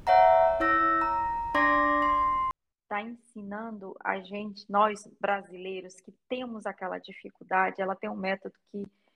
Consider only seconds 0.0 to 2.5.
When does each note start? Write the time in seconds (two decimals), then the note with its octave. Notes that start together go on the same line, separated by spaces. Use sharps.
0.07 C#5 E5 F#5 A#5
0.60 E4 C#5 E6 A#6
1.01 A#5
1.54 D4 D5 C6 D6 A#6
2.02 C6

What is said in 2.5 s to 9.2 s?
tá ensinando a gente, nós brasileiros que temos aquela dificuldade, ela tem um método que,